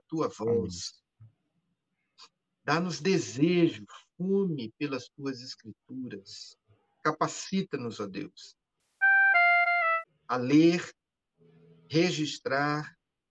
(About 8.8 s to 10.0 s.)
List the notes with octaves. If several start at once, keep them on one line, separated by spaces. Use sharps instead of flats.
G5
F5
F5
E5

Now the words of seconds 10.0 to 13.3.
a ler, registrar,